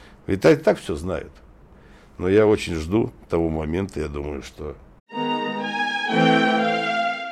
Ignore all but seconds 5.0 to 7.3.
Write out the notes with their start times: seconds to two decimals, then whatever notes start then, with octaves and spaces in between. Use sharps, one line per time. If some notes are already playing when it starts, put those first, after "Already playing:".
5.12 D#3 G#3 B3 A#5
5.63 G#5
6.11 E3 A3 C4 G5
6.61 F5